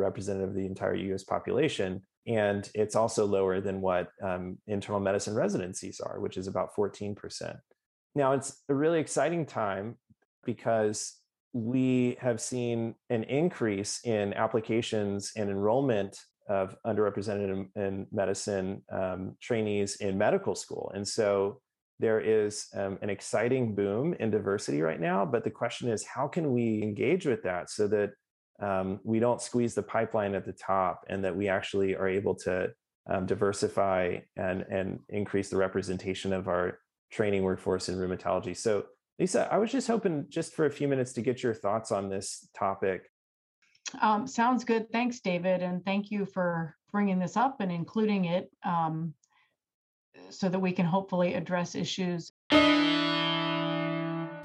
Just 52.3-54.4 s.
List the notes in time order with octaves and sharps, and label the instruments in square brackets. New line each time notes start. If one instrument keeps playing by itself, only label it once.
[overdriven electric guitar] E3 [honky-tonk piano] D4 D#5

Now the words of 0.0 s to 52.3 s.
representative of the entire U.S. population. And it's also lower than what um, internal medicine residencies are, which is about 14 percent. Now it's a really exciting time because we have seen an increase in applications and enrollment of underrepresented in medicine um, trainees in medical school. And so there is um, an exciting boom in diversity right now. But the question is, how can we engage with that so that um, we don't squeeze the pipeline at the top and that we actually are able to um, diversify and, and increase the representation of our training workforce in rheumatology? So Lisa, I was just hoping just for a few minutes to get your thoughts on this topic. Um, sounds good. Thanks, David. And thank you for bringing this up and including it um, so that we can hopefully address issues